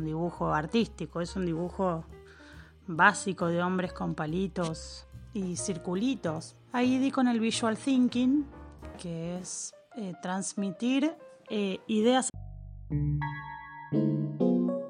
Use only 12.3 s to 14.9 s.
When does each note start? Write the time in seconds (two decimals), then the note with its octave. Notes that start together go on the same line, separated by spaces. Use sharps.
12.34 G1
12.91 C2 D3
13.22 A5 A#5 C#6 G#6 B6
13.92 D3 G#3 A3 D#4 E4 C5
14.40 F#3 B3 F4 G#4 C5
14.68 C#5